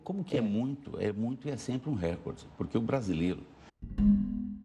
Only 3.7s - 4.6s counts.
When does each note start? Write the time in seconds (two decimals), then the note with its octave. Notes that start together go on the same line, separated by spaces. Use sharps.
3.82 C#4
3.90 F3
3.98 G#3
4.06 B3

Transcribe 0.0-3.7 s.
Como que é? É muito, é muito e é sempre um recorde, porque o brasileiro